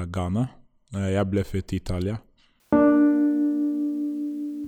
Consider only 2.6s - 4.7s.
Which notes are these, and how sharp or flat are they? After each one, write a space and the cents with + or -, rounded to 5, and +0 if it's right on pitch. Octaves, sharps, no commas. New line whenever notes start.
A#3 +0 D4 +0